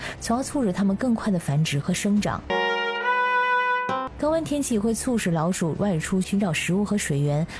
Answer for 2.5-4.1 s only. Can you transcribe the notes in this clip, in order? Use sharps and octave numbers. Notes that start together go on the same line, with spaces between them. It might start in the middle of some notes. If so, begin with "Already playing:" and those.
Already playing: F#3 G#3 A#4
B4
C4